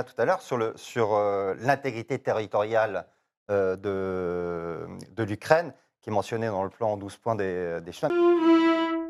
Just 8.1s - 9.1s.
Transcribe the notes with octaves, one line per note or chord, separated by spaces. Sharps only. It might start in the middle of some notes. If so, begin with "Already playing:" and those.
Already playing: F4
E4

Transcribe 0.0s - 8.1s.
tout à l'heure, sur, euh, l'intégrité territoriale euh, de, de l'Ukraine, mentionnée dans le plan en 12 points des, Chinois.